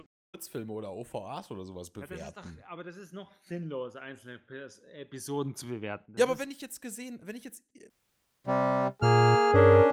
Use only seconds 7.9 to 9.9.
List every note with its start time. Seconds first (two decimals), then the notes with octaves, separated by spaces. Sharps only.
8.47 C3 G3
9.02 A#2 A#3 G#4 F6
9.54 G2 C#4 D4 A#4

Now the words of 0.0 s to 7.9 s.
Kurzfilme oder OVAs oder sowas Ja, das bewerten. doch, aber das ist noch sinnlos, einzelne Episoden zu bewerten. Das Ja, aber wenn ich jetzt gesehen, wenn ich jetzt,